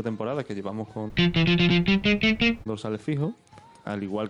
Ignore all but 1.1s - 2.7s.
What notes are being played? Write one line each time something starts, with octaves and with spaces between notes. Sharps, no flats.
F3
E3
F3
F3
F3
G3
G#3
A3
A#3